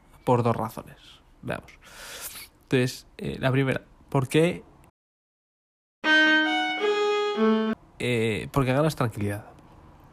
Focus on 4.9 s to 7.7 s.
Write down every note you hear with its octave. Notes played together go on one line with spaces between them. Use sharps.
D#4
F#5
G#4
A3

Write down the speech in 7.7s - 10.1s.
Eh, porque ganas tranquilidad.